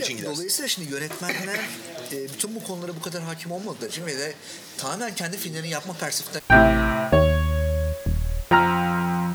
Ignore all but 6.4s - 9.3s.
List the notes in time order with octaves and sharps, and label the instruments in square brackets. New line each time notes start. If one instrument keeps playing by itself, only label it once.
[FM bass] A1 [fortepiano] A2 C3 G5
[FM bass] D#2 [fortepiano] C#5
[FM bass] D#1
[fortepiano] F2 A#5 F6 [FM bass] F3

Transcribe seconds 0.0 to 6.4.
için gidersin. dolayısıyla şimdi yönetmenler e, bütün bu konulara bu kadar hakim olmadıkları için ve de tamamen kendi filmlerini yapma felsefesinden